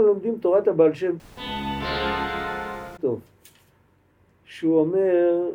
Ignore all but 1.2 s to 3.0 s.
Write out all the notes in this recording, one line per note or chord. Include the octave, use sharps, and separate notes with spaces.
C#2 B3 A5
F3 G#3 A#3 F4 A4 F#5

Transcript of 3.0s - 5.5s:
טוב, שהוא אומר